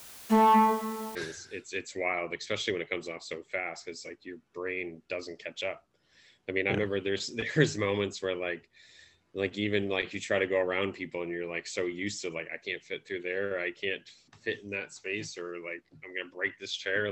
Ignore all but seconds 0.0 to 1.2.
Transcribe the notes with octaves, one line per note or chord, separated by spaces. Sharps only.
A3